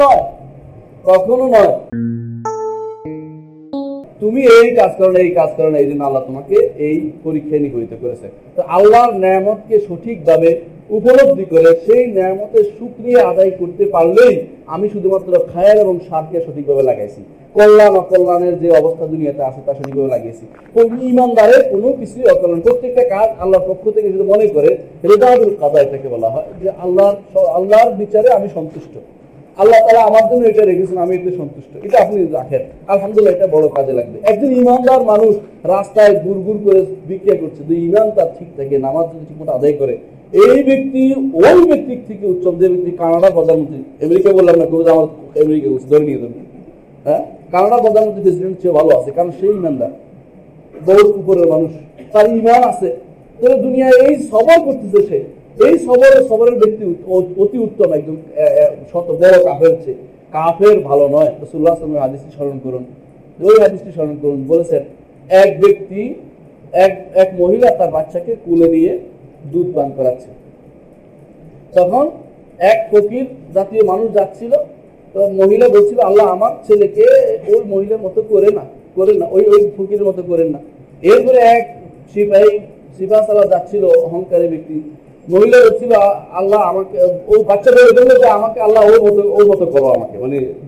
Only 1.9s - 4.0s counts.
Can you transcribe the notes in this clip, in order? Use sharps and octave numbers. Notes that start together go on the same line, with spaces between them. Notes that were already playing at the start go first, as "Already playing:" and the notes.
A#2
A4
D#3
C#4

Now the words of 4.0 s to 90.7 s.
তুমি এই কাজ করো না, এই কাজ করো না, এই জন্য আল্লাহ তোমাকে এই পরীক্ষায় নিগরিত করেছে। তো আল্লাহর নিয়ামতকে সঠিকভাবে উপলব্ধি করে সেই নিয়ামতের সুক্রিয়া আদায় করতে পারলেই আমি শুধুমাত্র খায়ের এবং সারকে সঠিকভাবে লাগাইছি। কল্যাণ অকল্যাণের যে অবস্থা দুনিয়াতে আছে, তা সঠিকভাবে লাগিয়েছি। ইমানদারের কোনো কিছুই অকল্যাণ। প্রত্যেকটা কাজ আল্লাহর পক্ষ থেকে যদি মনে করে রেদাবুল কাদা এটাকে বলা হয়, যে আল্লাহর আল্লাহর বিচারে আমি সন্তুষ্ট। আল্লাহ তালা আমার জন্য এটা রেখেছেন, আমি এতে সন্তুষ্ট। এটা আপনি রাখেন। আলহামদুলিল্লাহ, এটা বড় কাজে লাগবে। একজন ইমানদার মানুষ রাস্তায় গুড় গুড় করে বিক্রিয়া করছে, যদি ইমান তার ঠিক থাকে, নামাজ যদি ঠিকমতো আদায় করে, এই ব্যক্তি, ওই ব্যক্তির থেকে উচ্চম যে ব্যক্তি কানাডার প্রধানমন্ত্রী আমেরিকা বললাম না কবি আমার আমেরিকা বলছে, ধরে নিয়ে যাবেন। হ্যাঁ? কানাডার প্রধানমন্ত্রী প্রেসিডেন্ট চেয়ে ভালো আছে, কারণ সেই ইমানদার। বহুত উপরের মানুষ, তার ইমান আছে। দুনিয়ায় এই সবর করতেছে সে। এই সবরের সবরের ব্যক্তি অতি উত্তম একদম শত বড় কাফের হচ্ছে কাফের ভালো নয়। রসুল্লাহ আসলামের হাদিসটি স্মরণ করুন। ওই হাদিসটি স্মরণ করুন। বলেছেন, এক ব্যক্তি, এক এক মহিলা তার বাচ্চাকে কুলে নিয়ে দুধ পান করাচ্ছে। তখন এক ফকির জাতীয় মানুষ যাচ্ছিল, তো মহিলা বলছিল, আল্লাহ, আমার ছেলেকে ওই মহিলার মতো করে না করে না, ওই ওই ফকিরের মতো করেন না। এরপরে এক সিপাহী, সিপাহ সালা যাচ্ছিল, অহংকারী ব্যক্তি। মহিলা আল্লাহ আমাকে, ও বাচ্চা বলে যে আমাকে আল্লাহ ওর মতো ওর মতো করো আমাকে। মানে